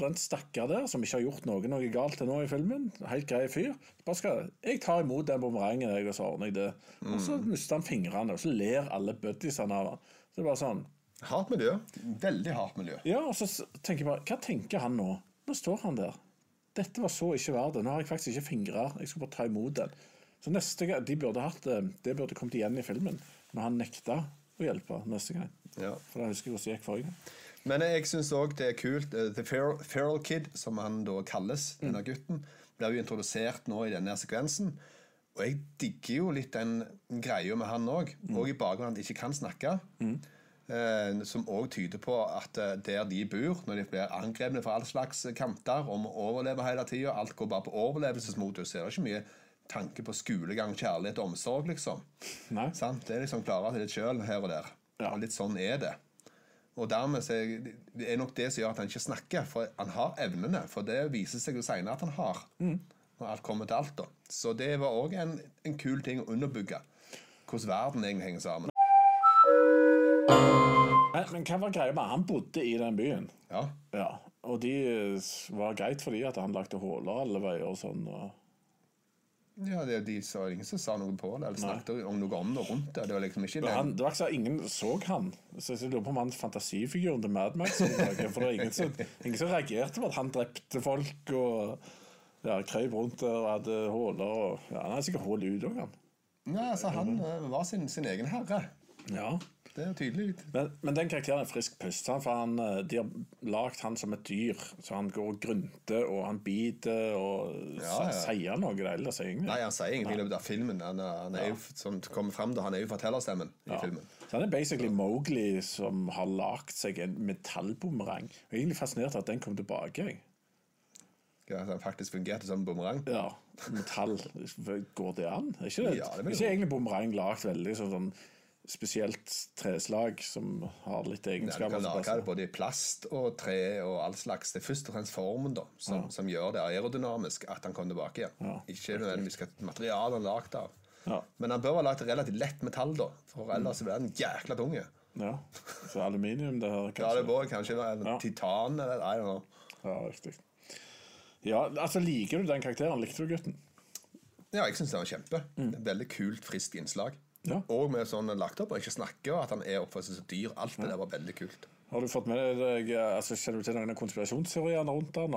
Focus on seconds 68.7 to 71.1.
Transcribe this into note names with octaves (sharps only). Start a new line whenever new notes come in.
G5
E6
D#4 B4 C#5
C#2 C3 F5 C6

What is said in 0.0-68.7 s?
For den stakkar der, som ikke har gjort noe, noe galt til nå i filmen, helt grei fyr bare skal, Jeg tar imot den bumerangen, jeg, og så ordner jeg det. Og så mister han fingrene, og så ler alle buddiesene av han. Så det er bare sånn Hardt miljø. Veldig hardt miljø. Ja, og så tenker jeg bare Hva tenker han nå? Nå står han der. Dette var så ikke verdt det. Nå har jeg faktisk ikke fingre. Jeg skal bare ta imot den. Så neste gang, de burde hatt det Det burde kommet igjen i filmen, når han nekta å hjelpe neste gang. Ja. For jeg husker hvordan det gikk forrige gang. Men jeg syns òg det er kult. eh, The Feral, Feral Kid, som han da kalles, denne gutten, blir jo introdusert nå i denne sekvensen. Og jeg digger jo litt den greia med han òg. Og i bakgrunnen at han ikke kan snakke. Eh, som òg tyder på at eh, der de bor, når de blir angrepne fra alle slags kanter, og må overleve hele tida, alt går bare på overlevelsesmodus, så er det ikke mye tanke på skolegang, kjærlighet og omsorg, liksom. Nei. Sant? Det er liksom klare til litt sjøl her og der. Ja. Og litt sånn er det. Og dermed er det nok det som gjør at han ikke snakker, for han har evnene. For det viser seg jo seinere at han har. Når alt kommer til alt, da. Så det var òg en, en kul ting å underbygge. Hvordan verden egentlig henger sammen.